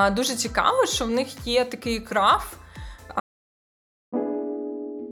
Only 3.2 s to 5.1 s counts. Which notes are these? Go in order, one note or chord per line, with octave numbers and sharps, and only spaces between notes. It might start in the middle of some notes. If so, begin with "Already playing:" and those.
A#3 B3 D4 E4 G#4